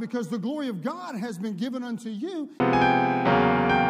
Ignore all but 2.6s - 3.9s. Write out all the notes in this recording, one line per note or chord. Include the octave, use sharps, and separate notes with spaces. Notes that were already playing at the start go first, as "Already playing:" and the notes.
Already playing: C3 F3 G#3 B3
G#5
G5
E2 C#3 F#3 A#3
G5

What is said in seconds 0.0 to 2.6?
Because the glory of God has been given unto you.